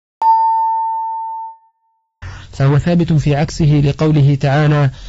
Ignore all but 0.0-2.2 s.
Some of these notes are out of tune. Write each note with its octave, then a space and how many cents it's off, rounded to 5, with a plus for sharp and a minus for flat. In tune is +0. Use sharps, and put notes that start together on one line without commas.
A5 +35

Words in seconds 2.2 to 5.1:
فهو ثابت في عكسه لقوله تعالى